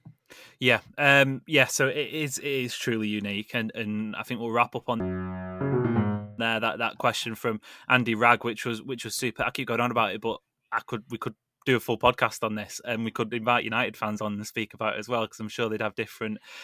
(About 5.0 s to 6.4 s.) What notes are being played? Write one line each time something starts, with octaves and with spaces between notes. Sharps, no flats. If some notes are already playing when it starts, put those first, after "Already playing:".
Already playing: F#2
C#3
B2
A#2
G#2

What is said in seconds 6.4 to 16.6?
there. That that question from Andy Ragg, which was which was super. I keep going on about it, but I could we could do a full podcast on this, and we could invite United fans on and speak about it as well, because I'm sure they'd have different